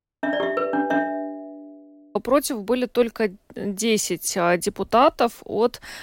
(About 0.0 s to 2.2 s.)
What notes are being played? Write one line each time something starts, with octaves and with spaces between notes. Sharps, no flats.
D4 E5
D5
G4 E5
B4
D4
D4 E5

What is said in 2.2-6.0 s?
Против были только 10 а, депутатов от